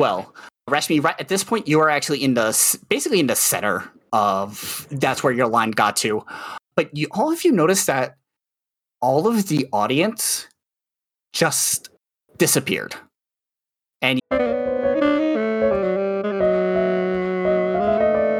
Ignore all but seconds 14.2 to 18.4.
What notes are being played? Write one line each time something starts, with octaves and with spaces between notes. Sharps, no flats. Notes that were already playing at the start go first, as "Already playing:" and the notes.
C4 D5
B3
A#3
C#5
B3
C5
C#5
D#4
D4
D#4
A3
C#5
G3 D5
F#3
G3
G#3
G3
F#3 D#5
E5
D#5
F5
G#3
E5
A3 D#5
D5